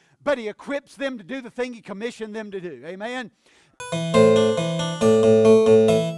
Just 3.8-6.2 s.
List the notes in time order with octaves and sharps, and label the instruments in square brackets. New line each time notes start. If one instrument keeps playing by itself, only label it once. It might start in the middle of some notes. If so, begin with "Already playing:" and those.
Already playing: [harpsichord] B4
E3
A2 C5
D4
E3
D4
A2 D5
A2
A3
A2
E3 E5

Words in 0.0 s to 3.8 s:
but he equips them to do the thing he commissioned them to do. Amen.